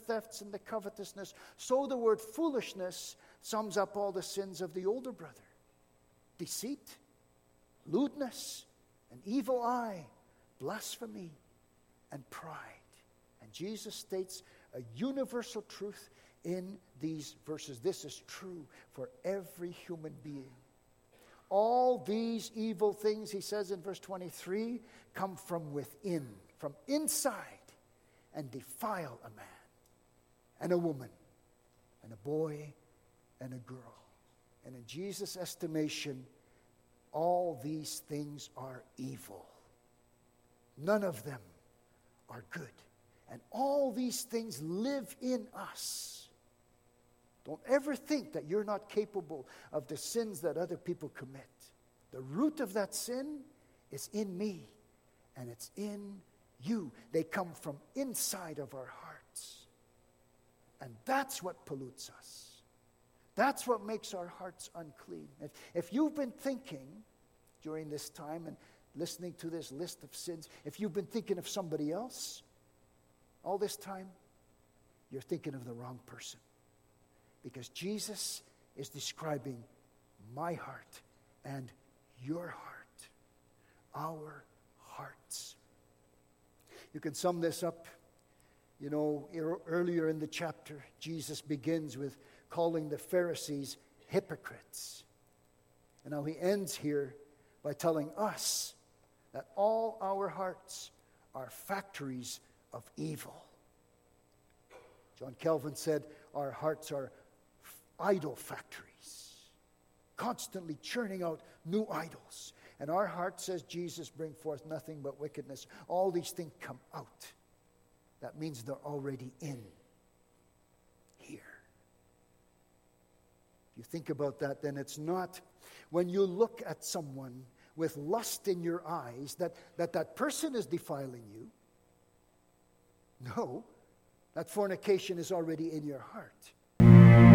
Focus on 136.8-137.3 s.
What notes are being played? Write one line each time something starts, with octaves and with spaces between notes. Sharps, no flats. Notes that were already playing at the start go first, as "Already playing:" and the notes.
Already playing: A#2 F3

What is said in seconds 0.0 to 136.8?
thefts and the covetousness. So the word foolishness sums up all the sins of the older brother deceit, lewdness, an evil eye, blasphemy, and pride. And Jesus states a universal truth in these verses. This is true for every human being. All these evil things, he says in verse 23, come from within, from inside, and defile a man, and a woman, and a boy, and a girl. And in Jesus' estimation, all these things are evil. None of them are good. And all these things live in us. Don't ever think that you're not capable of the sins that other people commit. The root of that sin is in me, and it's in you. They come from inside of our hearts. And that's what pollutes us. That's what makes our hearts unclean. If, if you've been thinking during this time and listening to this list of sins, if you've been thinking of somebody else all this time, you're thinking of the wrong person because Jesus is describing my heart and your heart, our hearts. You can sum this up. You know, earlier in the chapter, Jesus begins with calling the Pharisees hypocrites. And now he ends here by telling us that all our hearts are factories of evil. John Calvin said, Our hearts are idol factories, constantly churning out new idols. And our heart says, Jesus, bring forth nothing but wickedness. All these things come out. That means they're already in. here. You think about that, then it's not when you look at someone with lust in your eyes that that, that person is defiling you. No, that fornication is already in your heart